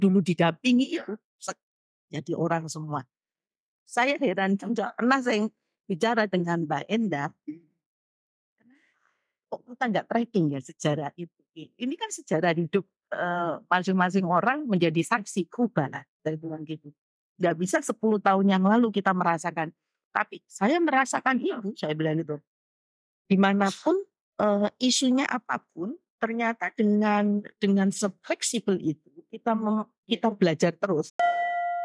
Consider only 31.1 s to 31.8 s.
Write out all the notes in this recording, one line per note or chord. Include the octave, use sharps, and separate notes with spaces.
F5